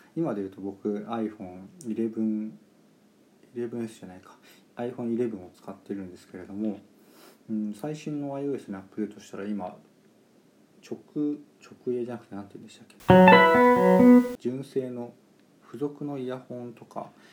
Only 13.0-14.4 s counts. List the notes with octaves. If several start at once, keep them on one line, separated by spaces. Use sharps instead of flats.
F#3
A5
E4 B4 B5
B3
F#3
B3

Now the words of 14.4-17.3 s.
純正の付属のイヤホンとか、